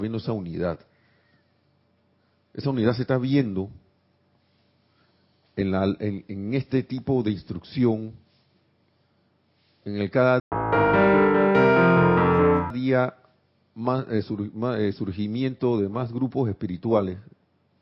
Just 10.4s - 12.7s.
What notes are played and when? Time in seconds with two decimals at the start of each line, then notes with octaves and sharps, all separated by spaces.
10.52 A1
10.72 G#1 A#4
10.93 G3
11.13 D3
11.34 G3
11.55 C3 A#4
11.76 F3
11.96 F1
12.17 F2
12.38 D3